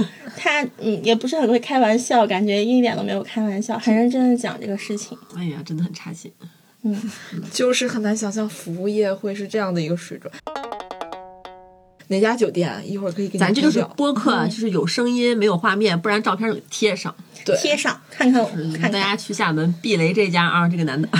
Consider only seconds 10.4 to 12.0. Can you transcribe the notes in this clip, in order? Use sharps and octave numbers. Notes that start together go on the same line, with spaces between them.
D#4
C#4
A#3
G#3
F#3
F#3
E3
F#3
F#3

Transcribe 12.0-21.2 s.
哪家酒店？一会儿可以给你咱这就是播客，就是有声音没有画面，不然照片就给贴上。对，贴上看看我，看看。大家去厦门避雷这家啊，这个男的。